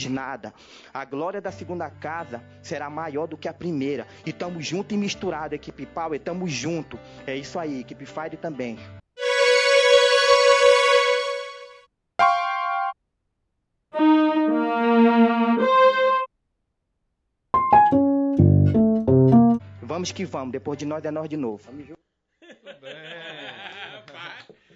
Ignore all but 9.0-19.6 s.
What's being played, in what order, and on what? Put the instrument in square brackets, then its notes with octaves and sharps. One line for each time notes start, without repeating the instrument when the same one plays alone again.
[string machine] B4 C#5 C#6
[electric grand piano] F5 G5 C6 C#6
[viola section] D#4
A#3
C5
[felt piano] C6
G#5
C#4
G1
A3
C3
A#3